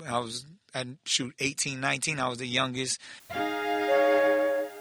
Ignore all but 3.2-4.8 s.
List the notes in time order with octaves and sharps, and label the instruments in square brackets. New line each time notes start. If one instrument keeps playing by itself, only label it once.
[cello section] D#4 G#4 F5
[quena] C#5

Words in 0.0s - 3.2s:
I was, I shoot 18, 19. I was the youngest,